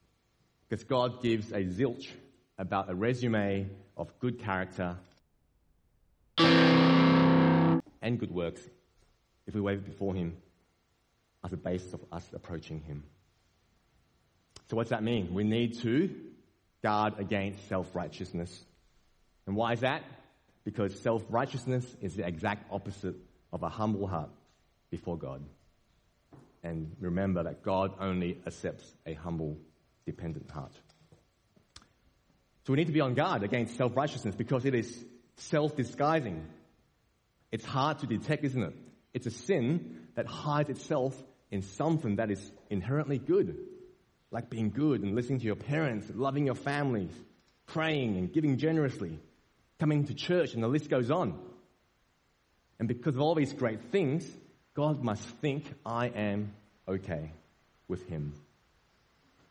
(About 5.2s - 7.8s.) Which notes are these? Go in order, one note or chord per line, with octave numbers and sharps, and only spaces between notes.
E3 C4